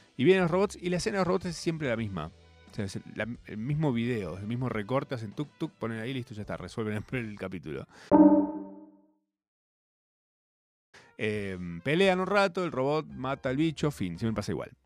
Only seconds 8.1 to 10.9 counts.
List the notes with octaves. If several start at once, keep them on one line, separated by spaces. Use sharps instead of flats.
G3 D4 D#4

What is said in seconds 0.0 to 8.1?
Y vienen los robots y la escena de los robots es siempre la misma. El mismo video, el mismo recorte, hacen tuk tuk, ponen ahí, listo, ya está, resuelven el, capítulo.